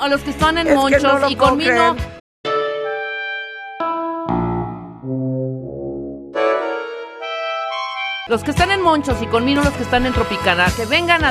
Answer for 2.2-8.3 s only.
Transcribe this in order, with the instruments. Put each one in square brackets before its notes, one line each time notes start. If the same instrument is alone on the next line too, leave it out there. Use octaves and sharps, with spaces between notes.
[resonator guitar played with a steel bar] A4 D5 D#5
[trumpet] G5
[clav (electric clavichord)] E4
A#1
[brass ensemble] C3
C#2
[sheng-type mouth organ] E4 F#4 A4 B4 C#5 D5
A#4
E5 G5
C6 C#6
G5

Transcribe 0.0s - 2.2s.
o los que están en Es que Monchos no lo y puedo conmigo, creer.